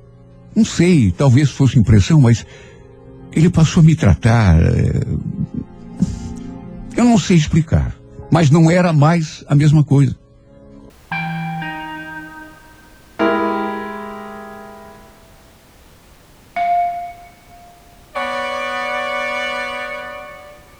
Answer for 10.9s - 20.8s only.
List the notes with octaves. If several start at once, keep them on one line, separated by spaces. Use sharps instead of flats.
E3 G5
D#4
G#3 E4 G4 A#4
F5
B3 C#5 D5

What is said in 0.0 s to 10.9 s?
não sei, talvez fosse impressão, mas ele passou a me tratar é, eu não sei explicar. Mas não era mais a mesma coisa.